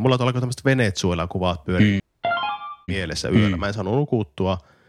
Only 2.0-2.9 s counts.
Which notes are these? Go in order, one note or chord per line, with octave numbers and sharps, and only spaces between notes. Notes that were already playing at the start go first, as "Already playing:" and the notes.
F5
F6
C6
G#5
D6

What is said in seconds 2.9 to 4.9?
mielessä yöllä. Mm. Mä en saanut nukuttua